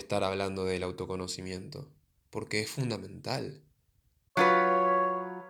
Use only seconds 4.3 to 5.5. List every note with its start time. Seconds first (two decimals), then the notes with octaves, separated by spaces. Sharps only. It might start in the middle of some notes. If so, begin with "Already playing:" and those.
4.37 F#3 F4 B4 C#5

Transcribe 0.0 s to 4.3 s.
a estar hablando del autoconocimiento, porque es fundamental.